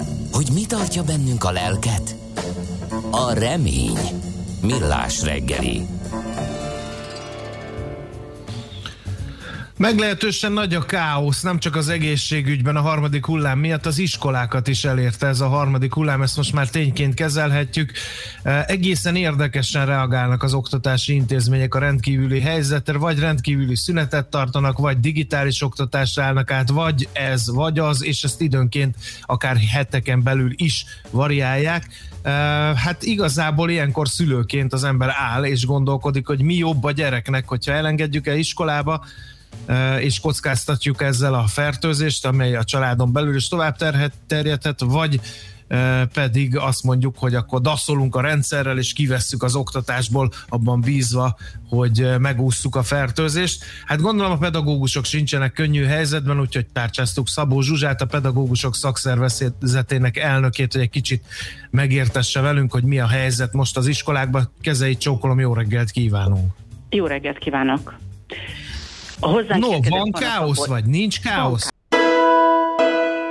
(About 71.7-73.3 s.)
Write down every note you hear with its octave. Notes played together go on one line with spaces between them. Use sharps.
E4 B4 E5
E4 B4 E5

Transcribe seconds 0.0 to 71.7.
Hogy mi tartja bennünk a lelket? A remény. Millás reggeli. Meglehetősen nagy a káosz, nem csak az egészségügyben a harmadik hullám miatt, az iskolákat is elérte ez a harmadik hullám, ezt most már tényként kezelhetjük. Egészen érdekesen reagálnak az oktatási intézmények a rendkívüli helyzetre, vagy rendkívüli szünetet tartanak, vagy digitális oktatásra állnak át, vagy ez, vagy az, és ezt időnként akár heteken belül is variálják. Hát igazából ilyenkor szülőként az ember áll és gondolkodik, hogy mi jobb a gyereknek, hogyha elengedjük el iskolába, és kockáztatjuk ezzel a fertőzést, amely a családon belül is tovább terhet, terjedhet, vagy pedig azt mondjuk, hogy akkor daszolunk a rendszerrel, és kivesszük az oktatásból, abban bízva, hogy megússzuk a fertőzést. Hát gondolom a pedagógusok sincsenek könnyű helyzetben, úgyhogy tárcsáztuk Szabó Zsuzsát, a pedagógusok szakszervezetének elnökét, hogy egy kicsit megértesse velünk, hogy mi a helyzet most az iskolákban. Kezeit csókolom, jó reggelt kívánunk! Jó reggelt kívánok! A hozzánk No, van káosz, vagy nincs káosz?